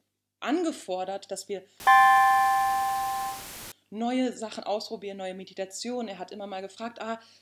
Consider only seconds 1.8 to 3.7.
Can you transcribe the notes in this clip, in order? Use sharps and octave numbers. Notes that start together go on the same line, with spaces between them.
G5 C6 A6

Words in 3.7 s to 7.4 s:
neue Sachen ausprobieren, neue Meditationen. Er hat immer mal gefragt, ah,